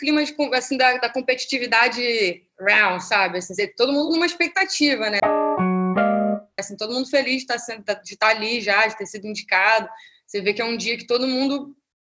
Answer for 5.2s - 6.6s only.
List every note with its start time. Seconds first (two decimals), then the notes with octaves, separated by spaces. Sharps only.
5.22 D4 G#4 D#5
5.57 F#3 F#4
5.96 G#3 A#3 G4 D5 D#5 F5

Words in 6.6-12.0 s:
Assim, todo mundo feliz de estar, tá de estar ali já, de ter sido indicado. Você vê que é um dia que todo mundo,